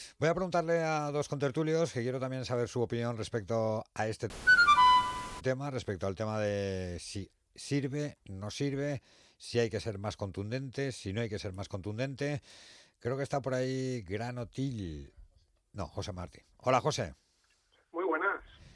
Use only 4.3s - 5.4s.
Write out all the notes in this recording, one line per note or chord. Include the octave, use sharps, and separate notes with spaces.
F#6
F6
D6
B5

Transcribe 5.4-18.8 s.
tema, respecto al tema de si sirve, no sirve, si hay que ser más contundente, si no hay que ser más contundente. Creo que está por ahí Granotil. No, José Martí. Hola, José. Muy buenas.